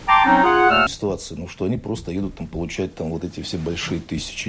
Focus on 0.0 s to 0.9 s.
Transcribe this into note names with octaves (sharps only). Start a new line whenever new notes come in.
G5 A5 A#5 C6 D6
F#3 C4 C#4 D#4
F4 G#4 F#5
D#2 A#2 A3 F#5 E6 F6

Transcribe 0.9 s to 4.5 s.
ситуацию, ну, что они просто едут там получать там вот эти все большие тысячи,